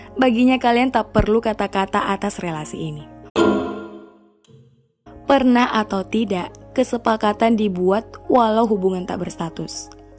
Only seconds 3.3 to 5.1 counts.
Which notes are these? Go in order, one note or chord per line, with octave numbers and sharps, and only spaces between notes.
F2 G#3 E4 F4 F5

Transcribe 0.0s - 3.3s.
baginya kalian tak perlu kata-kata atas relasi ini.